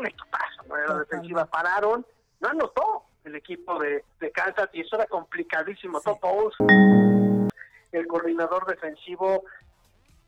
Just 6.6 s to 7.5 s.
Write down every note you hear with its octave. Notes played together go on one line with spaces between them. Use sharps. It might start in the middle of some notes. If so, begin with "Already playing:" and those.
Already playing: A#2 G#3 C4 D#4
G3
A#2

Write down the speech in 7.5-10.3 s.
el coordinador defensivo